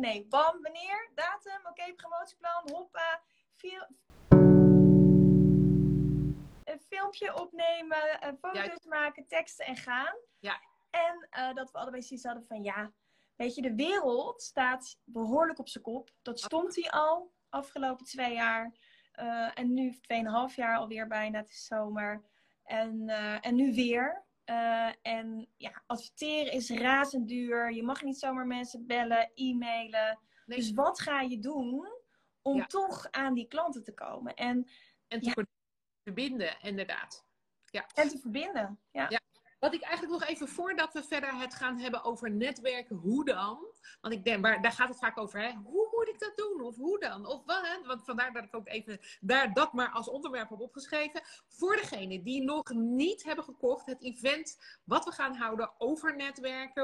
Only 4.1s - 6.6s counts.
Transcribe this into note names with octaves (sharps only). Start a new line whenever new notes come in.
B1 D3 F#3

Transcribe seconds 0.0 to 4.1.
Nee, bam, wanneer, datum, oké, promotieplan, hoppa, fil